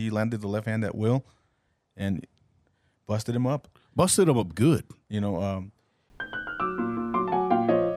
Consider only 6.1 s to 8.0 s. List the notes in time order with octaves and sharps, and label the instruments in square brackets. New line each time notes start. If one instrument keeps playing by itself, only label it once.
[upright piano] G6
F#6
F6
F#3 D6 E6
A#2
A#2
F#3 C6 D6
A5
F#3 F#5 G#5
A#2 F5 G5
F3 C#5 D#5